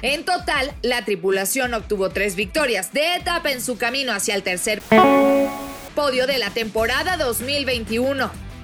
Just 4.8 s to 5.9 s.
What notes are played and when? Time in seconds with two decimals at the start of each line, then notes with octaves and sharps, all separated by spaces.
4.92 A3
4.98 F#4
5.04 C#4